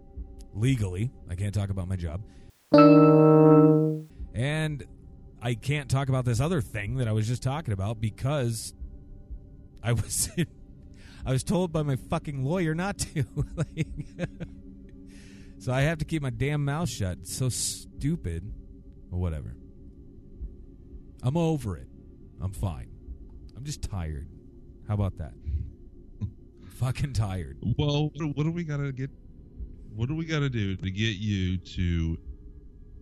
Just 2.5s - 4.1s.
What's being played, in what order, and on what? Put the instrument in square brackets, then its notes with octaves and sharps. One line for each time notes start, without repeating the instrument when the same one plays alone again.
[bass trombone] D#3 [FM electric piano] D4 E6